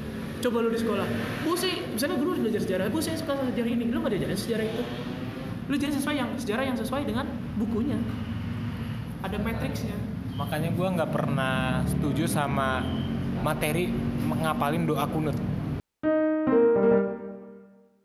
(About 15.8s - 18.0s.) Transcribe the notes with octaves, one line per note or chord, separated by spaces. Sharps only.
D#4
C4
A#3
G3
A#3
G3